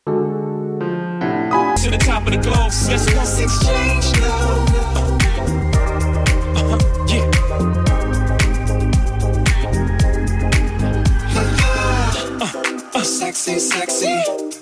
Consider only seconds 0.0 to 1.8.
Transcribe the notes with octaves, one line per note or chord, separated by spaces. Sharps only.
D3 G#3 F#4 G#4 A4
F3
A2 C3 D4 F#5
D4 F4 G4 G#5 B5 D#6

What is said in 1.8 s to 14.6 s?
to the top of the globe. Let's, let's exchange love. Uh-huh, yeah. Uh, sexy, sexy.